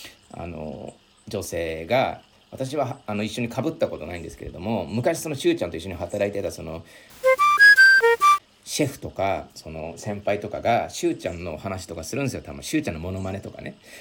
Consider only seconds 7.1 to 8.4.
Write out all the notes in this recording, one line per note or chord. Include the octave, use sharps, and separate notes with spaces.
C5
D6
G#6
G6
A#4
D6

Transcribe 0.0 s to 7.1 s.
あの女性が私はあの一緒にかぶったことないんですけれども昔そのしゅうちゃんと一緒に働いてたその